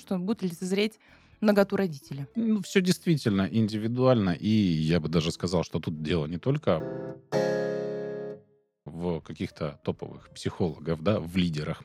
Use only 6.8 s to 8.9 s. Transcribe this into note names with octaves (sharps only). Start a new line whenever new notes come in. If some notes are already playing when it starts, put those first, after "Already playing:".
Already playing: C#2 C3 E3
C#3 F3 G#3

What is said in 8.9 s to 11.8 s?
в каких-то топовых психологов, да, в лидерах